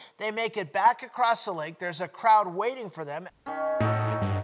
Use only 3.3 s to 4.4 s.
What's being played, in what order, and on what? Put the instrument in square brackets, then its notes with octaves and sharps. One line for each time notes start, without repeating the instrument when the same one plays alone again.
[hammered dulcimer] D#3 C#4
[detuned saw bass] A2 [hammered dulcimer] D#4 F#4 A4
[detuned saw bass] G2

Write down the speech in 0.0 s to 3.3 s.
They make it back across the lake. There's a crowd waiting for them,